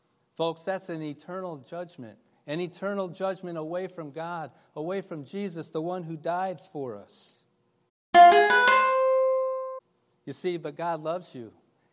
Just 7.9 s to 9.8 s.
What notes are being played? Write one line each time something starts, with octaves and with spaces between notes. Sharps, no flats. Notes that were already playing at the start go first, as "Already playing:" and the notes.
F4
G#4
B4
C5